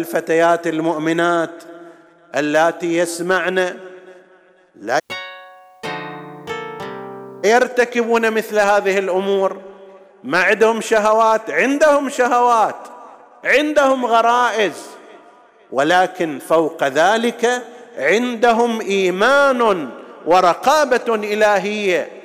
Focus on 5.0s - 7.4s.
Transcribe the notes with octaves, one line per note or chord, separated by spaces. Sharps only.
C#5 F#5 A#5
D3 F3 D#4 F#4 C5 D#5
A#3 A4
C3 G3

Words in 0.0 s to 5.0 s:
فتيات المؤمنات اللاتي يسمعن لا